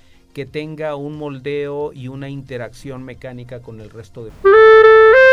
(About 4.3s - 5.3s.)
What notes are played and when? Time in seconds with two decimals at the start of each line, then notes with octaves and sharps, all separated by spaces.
4.45 G4
4.54 A4
4.84 A4
5.13 C5